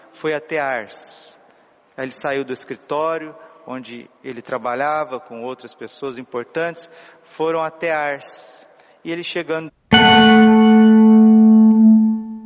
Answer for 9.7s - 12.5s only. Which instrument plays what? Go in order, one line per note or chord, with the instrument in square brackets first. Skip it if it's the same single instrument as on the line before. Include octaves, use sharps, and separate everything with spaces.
[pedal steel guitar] A3 F#5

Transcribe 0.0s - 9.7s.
foi até Ars ele saiu do escritório, onde ele trabalhava com outras pessoas importantes, foram até Ars. E ele chegando